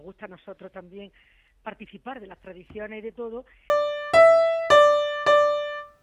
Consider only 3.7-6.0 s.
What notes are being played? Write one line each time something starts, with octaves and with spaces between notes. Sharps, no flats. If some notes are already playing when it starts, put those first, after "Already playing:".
Already playing: D5
E5
D5
D5